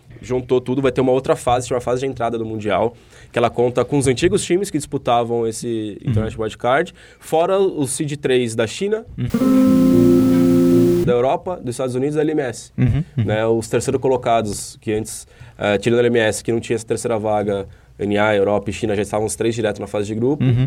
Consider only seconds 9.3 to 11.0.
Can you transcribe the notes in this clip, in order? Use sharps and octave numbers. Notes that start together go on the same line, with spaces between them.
A#3
G#3 C4
A#1
A#2
F3
A#2
A#2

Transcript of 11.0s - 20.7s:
da Europa, dos Estados Unidos e da LMS. Uhum. uhum. Né, os terceiros colocados, que antes, uh, tirando a LMS, que não tinha essa terceira vaga NA, Europa e China já estavam os três direto na fase de grupo uhum.